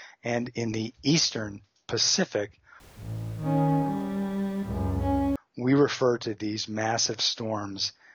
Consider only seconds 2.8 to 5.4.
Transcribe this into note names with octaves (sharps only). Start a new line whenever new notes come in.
A1
D#3 C#4
G3
C#2 F#2
C#4